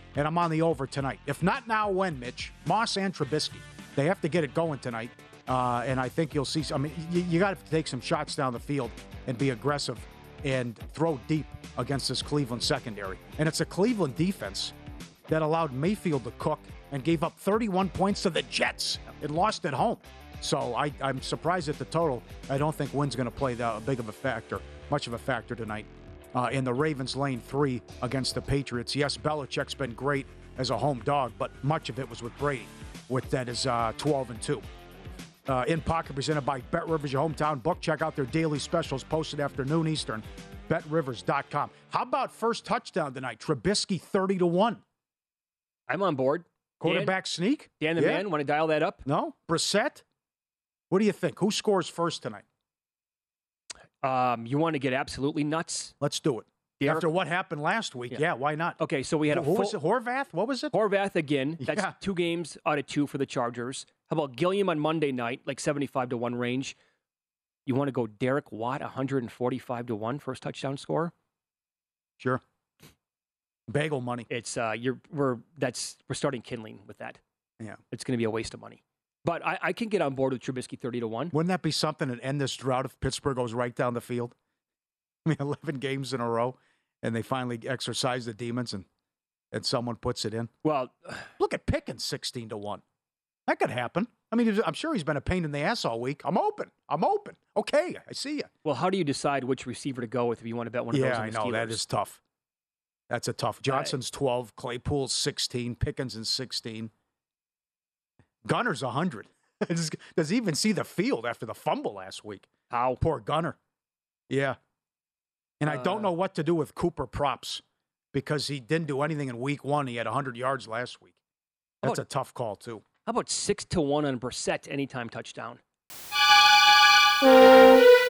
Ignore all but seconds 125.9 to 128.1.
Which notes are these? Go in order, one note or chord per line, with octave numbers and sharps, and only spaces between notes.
G#5 D6 F#6
C4 A#4
B4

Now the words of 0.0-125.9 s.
and I'm on the over tonight. If not now, when Mitch Moss and Trubisky, they have to get it going tonight, uh, and I think you'll see. I mean, you, you got to take some shots down the field and be aggressive and throw deep against this Cleveland secondary, and it's a Cleveland defense that allowed Mayfield to cook and gave up 31 points to the Jets and lost at home. So I, I'm surprised at the total. I don't think win's going to play that big of a factor, much of a factor tonight. Uh, in the Ravens lane three against the Patriots. Yes, Belichick's been great as a home dog, but much of it was with Brady, with that is uh, 12 and 2. Uh, in pocket presented by Bet Rivers, your hometown book. Check out their daily specials posted after noon Eastern. BetRivers.com. How about first touchdown tonight? Trubisky 30 to 1. I'm on board. Quarterback sneak? Dan the Yeah. man, want to dial that up? No? Brissett? What do you think? Who scores first tonight? Um, you want to get absolutely nuts? Let's do it. Derek- After what happened last week, yeah, Yeah. why not? Okay, so we had a full, was it? Horvath? What was it? Horvath again. That's Yeah. two games out of two for the Chargers. How about Gilliam on Monday night, like 75 to 1 range? You want to go Derek Watt, 145 to one, first touchdown score? Sure. Bagel money. It's uh you're we're that's we're starting kindling with that. Yeah. It's gonna be a waste of money. But I, I can get on board with Trubisky 30 to 1. Wouldn't that be something to end this drought if Pittsburgh goes right down the field? I mean, 11 games in a row, and they finally exercise the demons and, and someone puts it in. Well, Look at Pickens 16 to 1. That could happen. I mean, I'm sure he's been a pain in the ass all week. I'm open. I'm open. Okay, I see you. well, how do you decide which receiver to go with if you want to bet one of those Yeah, I know. Steelers? is tough. That's a tough. Johnson's 12, Claypool's 16, Pickens is 16. Gunner's 100. Does does he even see the field after the fumble last week? How? Poor Gunner. Yeah. And I don't Uh, know what to do with Cooper props because he didn't do anything in week one. He had 100 yards last week. That's Oh. a tough call, too. How about 6 to 1 on Brissett anytime touchdown?